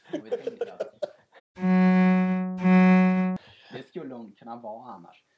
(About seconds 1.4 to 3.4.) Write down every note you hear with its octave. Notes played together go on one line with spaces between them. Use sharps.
F#3
F#3